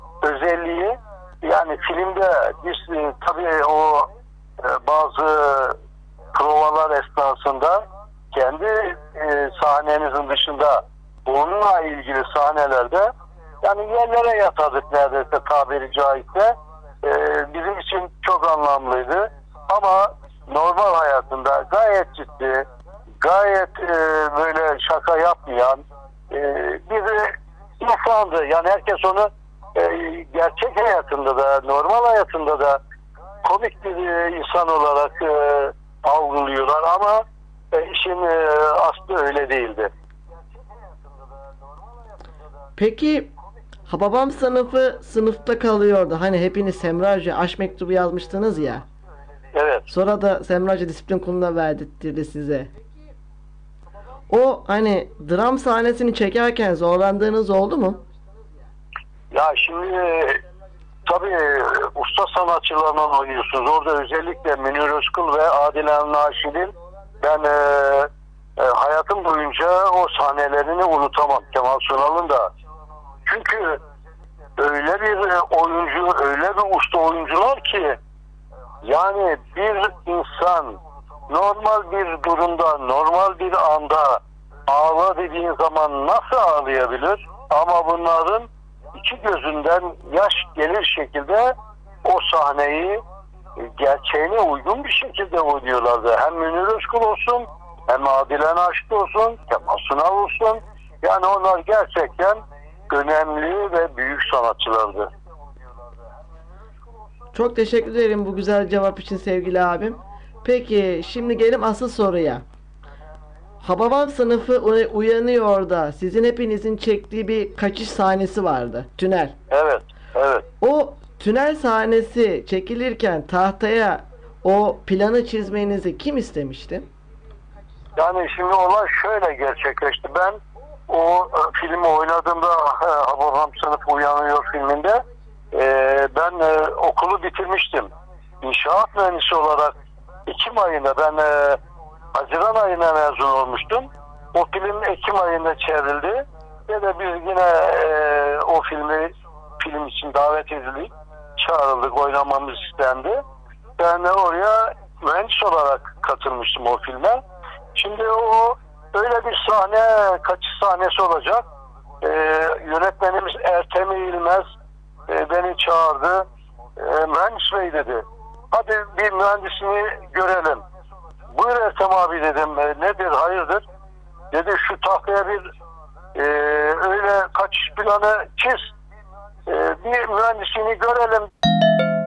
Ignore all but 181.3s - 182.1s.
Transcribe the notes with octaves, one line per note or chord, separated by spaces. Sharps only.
E3 G#3 B3 D4 F5
E5
C5